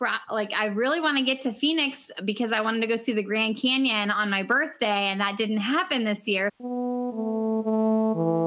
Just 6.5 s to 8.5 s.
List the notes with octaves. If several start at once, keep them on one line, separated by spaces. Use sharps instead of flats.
B3
A3
A3
E3